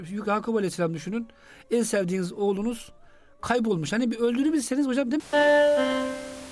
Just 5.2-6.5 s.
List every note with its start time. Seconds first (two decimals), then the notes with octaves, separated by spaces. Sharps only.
5.33 D4
5.77 C4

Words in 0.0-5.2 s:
Büyük Yakup Aleyhisselam düşünün. En sevdiğiniz oğlunuz kaybolmuş. Hani bir öldüğünü bilseniz hocam değil